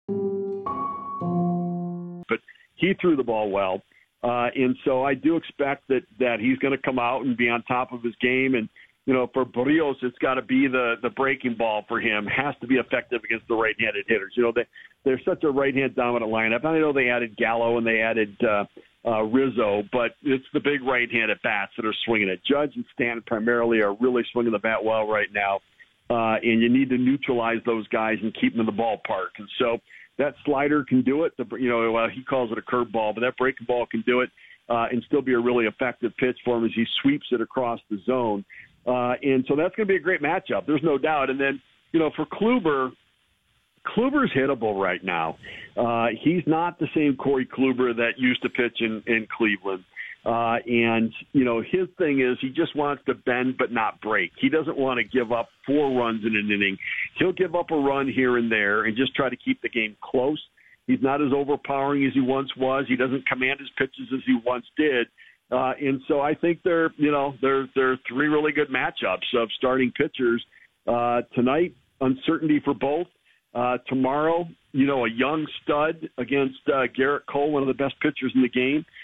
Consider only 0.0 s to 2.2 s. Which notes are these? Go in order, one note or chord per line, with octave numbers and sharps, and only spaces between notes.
G3
C#6
F3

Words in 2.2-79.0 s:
But he threw the ball well. Uh, and so I do expect that, that he's going to come out and be on top of his game. And, you know, for Berrios, it's got to be the, the breaking ball for him. Has to be effective against the right-handed hitters. You know, they, they're such a right-hand dominant lineup. I know they added Gallo and they added, uh, uh, Rizzo, but it's the big right-handed bats that are swinging it. Judge and Stanton primarily are really swinging the bat well right now. Uh, and you need to neutralize those guys and keep them in the ballpark. And so, that slider can do it. The, you know, well, he calls it a curveball, but that breaking ball can do it uh, and still be a really effective pitch for him as he sweeps it across the zone. Uh, and so that's going to be a great matchup. There's no doubt. And then, you know, for Kluber, Kluber's hittable right now. Uh, he's not the same Corey Kluber that used to pitch in, in Cleveland. Uh, and, you know, his thing is he just wants to bend but not break. He doesn't want to give up four runs in an inning. He'll give up a run here and there and just try to keep the game close. He's not as overpowering as he once was. He doesn't command his pitches as he once did. Uh, and so I think they're, you know, they're, they're three really good matchups of starting pitchers. Uh, tonight, uncertainty for both. Uh, tomorrow, you know, a young stud against uh, Gerrit Cole, one of the best pitchers in the game